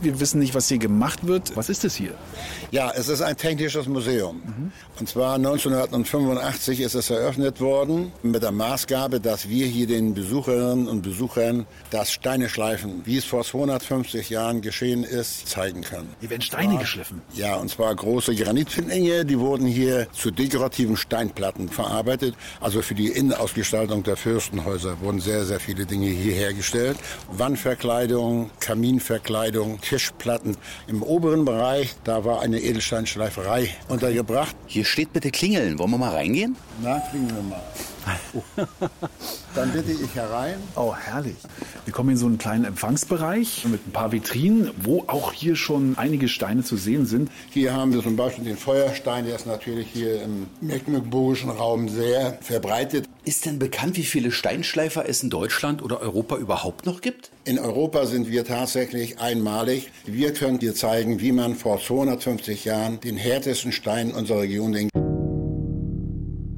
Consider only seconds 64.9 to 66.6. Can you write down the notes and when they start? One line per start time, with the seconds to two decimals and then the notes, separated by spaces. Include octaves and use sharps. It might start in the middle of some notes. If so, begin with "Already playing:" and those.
64.95 D1 F#2 D#3 F#3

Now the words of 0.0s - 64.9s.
Wir wissen nicht, was hier gemacht wird. Was ist es hier? Ja, es ist ein technisches Museum. Und zwar 1985 ist es eröffnet worden mit der Maßgabe, dass wir hier den Besucherinnen und Besuchern das Steineschleifen, wie es vor 250 Jahren geschehen ist, zeigen können. Hier werden Steine geschliffen. Ja, und zwar große Granitfindlinge, die wurden hier zu dekorativen Steinplatten verarbeitet. Also für die Innenausgestaltung der Fürstenhäuser wurden sehr, sehr viele Dinge hier hergestellt. Wandverkleidung, Kaminverkleidung, Tischplatten. Im oberen Bereich, da war eine Edelsteinschleiferei untergebracht. Hier steht bitte Klingeln. Wollen wir mal reingehen? Na, kriegen wir mal. Dann bitte ich herein. Oh, herrlich. Wir kommen in so einen kleinen Empfangsbereich mit ein paar Vitrinen, wo auch hier schon einige Steine zu sehen sind. Hier haben wir zum Beispiel den Feuerstein, der ist natürlich hier im mecklenburgischen Raum sehr verbreitet. Ist denn bekannt, wie viele Steinschleifer es in Deutschland oder Europa überhaupt noch gibt? In Europa sind wir tatsächlich einmalig. Wir können dir zeigen, wie man vor 250 Jahren den härtesten Stein unserer Region, den